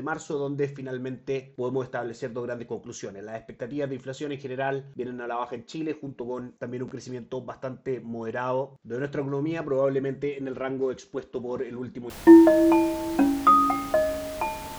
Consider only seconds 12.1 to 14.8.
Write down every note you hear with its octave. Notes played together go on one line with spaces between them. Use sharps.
E4
D#5
A5
C#4
D#6
G5
D#5
A5